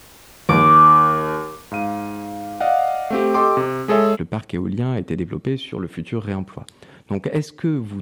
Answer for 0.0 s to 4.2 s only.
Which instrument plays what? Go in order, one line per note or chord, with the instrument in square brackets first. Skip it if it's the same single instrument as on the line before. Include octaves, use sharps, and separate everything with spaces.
[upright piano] D#2 [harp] D6
[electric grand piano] G#2 F5 D#7
D5 D#5 F5 F#5
A3 C4 G4
G4 A4 D#5 G5 C6 D6
C3
G#3 G#4 A4 C#5 E5